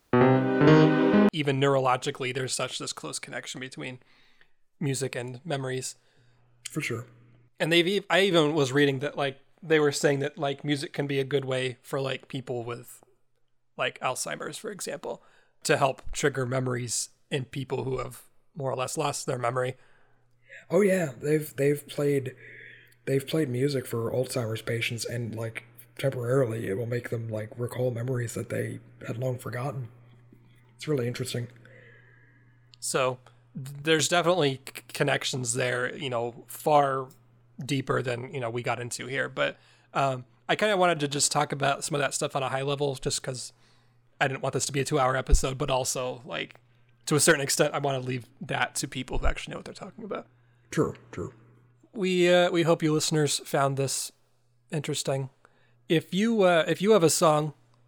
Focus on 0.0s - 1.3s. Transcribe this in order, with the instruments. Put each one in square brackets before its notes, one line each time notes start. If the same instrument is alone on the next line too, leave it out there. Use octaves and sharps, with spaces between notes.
[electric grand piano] B2
[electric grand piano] C3 [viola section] G3 C4 D#4 G4 B4
[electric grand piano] D3
D#3
G#3